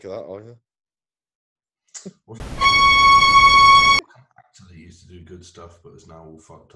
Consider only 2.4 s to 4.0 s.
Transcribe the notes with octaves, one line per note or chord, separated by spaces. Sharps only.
C#6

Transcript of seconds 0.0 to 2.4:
of that either. What's